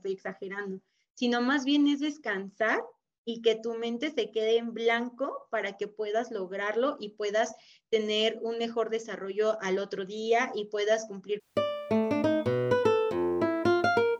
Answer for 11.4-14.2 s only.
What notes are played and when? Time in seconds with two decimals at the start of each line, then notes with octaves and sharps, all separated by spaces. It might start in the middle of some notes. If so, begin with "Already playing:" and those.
11.57 D5
11.91 A3
12.11 D4
12.24 D#4
12.46 B2
12.71 B4
12.85 A4
13.11 F2
13.41 E4
13.65 F4
13.84 F5
13.97 A#4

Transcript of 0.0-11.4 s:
estoy exagerando, sino más bien es descansar y que tu mente se quede en blanco para que puedas lograrlo y puedas tener un mejor desarrollo al otro día y puedas cumplir